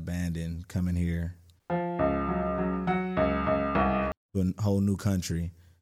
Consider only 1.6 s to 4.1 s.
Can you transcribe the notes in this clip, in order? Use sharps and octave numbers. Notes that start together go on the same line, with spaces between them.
F3
C#2
F#3
F#3
F#3 F#5
C#2
C#2
C2